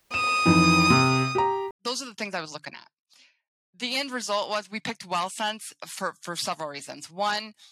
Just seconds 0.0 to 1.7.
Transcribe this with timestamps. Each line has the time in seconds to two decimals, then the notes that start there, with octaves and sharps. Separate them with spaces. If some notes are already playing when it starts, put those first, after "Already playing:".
0.14 D#6 E7
0.45 F2 E3 D#4
0.90 C3
1.35 G4 A#5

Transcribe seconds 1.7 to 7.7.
Those are the things I was looking at. The end result was we picked WealthSense for, for several reasons. One,